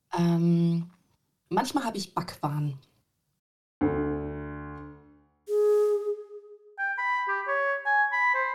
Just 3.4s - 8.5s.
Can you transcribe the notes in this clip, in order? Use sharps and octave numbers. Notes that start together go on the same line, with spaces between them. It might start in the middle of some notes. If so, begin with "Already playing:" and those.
D2
G#4
G5
B5
G4
C#5
G#5
B5
C5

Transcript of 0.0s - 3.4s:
ähm, manchmal habe ich Backwaren.